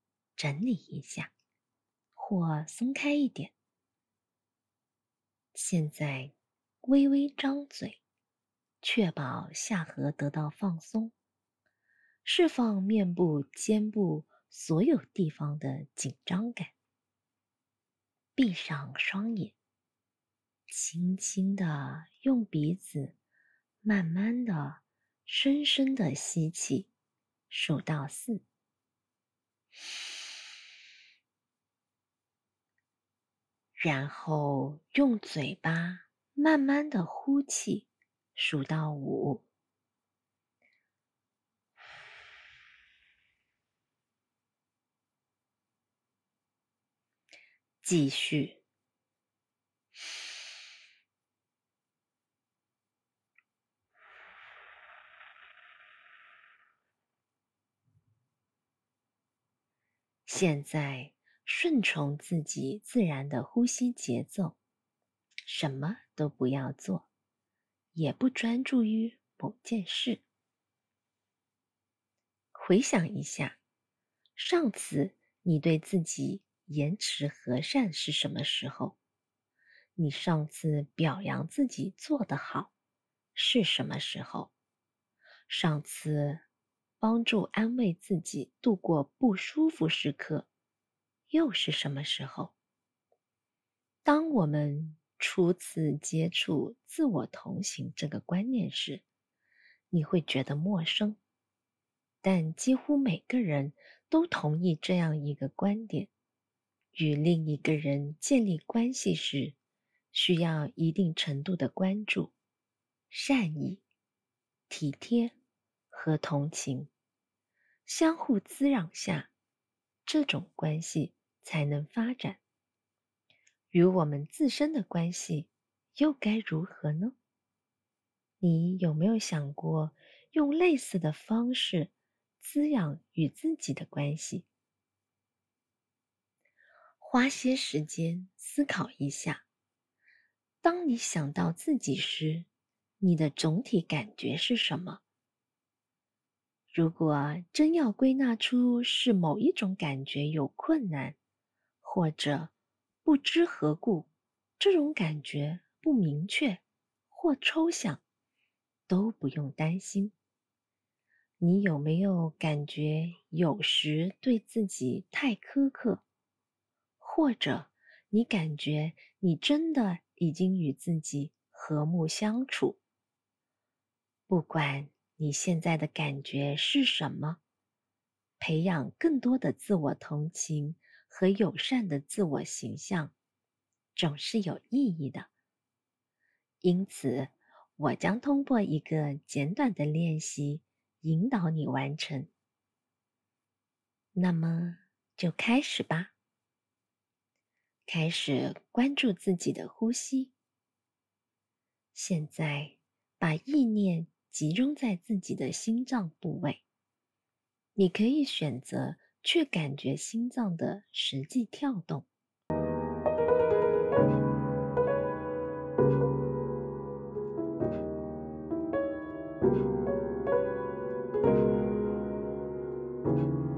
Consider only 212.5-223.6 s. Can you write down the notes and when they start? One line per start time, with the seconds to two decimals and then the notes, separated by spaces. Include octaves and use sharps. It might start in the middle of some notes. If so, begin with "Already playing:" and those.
Already playing: E2 D#3 G3 A#3 D#5
213.06 D#5
213.18 A#4
213.28 B4
213.39 A#4
213.50 G#4
213.62 A#4
213.73 G#4
213.92 C#5
213.96 D#2 C#3 G#3 B4
214.77 B4
214.87 C#5
215.78 C#2 C#3 G3 A#3 B4
216.01 B4
217.15 G#4
217.38 E4
217.60 D#2 D#3 G3 A#3 D#4
218.51 E4
218.73 C#5
219.42 C#2 B2 G3 A#3
219.87 C#5
220.27 C#5
220.32 B4
221.14 G#4
221.23 C#2 B2 G#3 A#4
223.04 D#2 C#3 E3 G#4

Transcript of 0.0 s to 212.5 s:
整理一下，或松开一点。现在微微张嘴，确保下颌得到放松，释放面部、肩部所有地方的紧张感。闭上双眼，轻轻的用鼻子。慢慢的、深深的吸气，数到四，然后用嘴巴慢慢的呼气，数到五，继续。现在顺从自己自然的呼吸节奏，什么都不要做，也不专注于某件事。回想一下，上次你对自己言辞和善是什么时候？你上次表扬自己做得好是什么时候？上次。帮助安慰自己度过不舒服时刻，又是什么时候？当我们初次接触“自我同行”这个观念时，你会觉得陌生，但几乎每个人都同意这样一个观点：与另一个人建立关系时，需要一定程度的关注、善意、体贴。和同情相互滋养下，这种关系才能发展。与我们自身的关系又该如何呢？你有没有想过用类似的方式滋养与自己的关系？花些时间思考一下，当你想到自己时，你的总体感觉是什么？如果真要归纳出是某一种感觉有困难，或者不知何故，这种感觉不明确或抽象，都不用担心。你有没有感觉有时对自己太苛刻，或者你感觉你真的已经与自己和睦相处？不管。你现在的感觉是什么？培养更多的自我同情和友善的自我形象，总是有意义的。因此，我将通过一个简短的练习引导你完成。那么，就开始吧。开始关注自己的呼吸。现在，把意念。集中在自己的心脏部位，你可以选择去感觉心脏的实际跳动，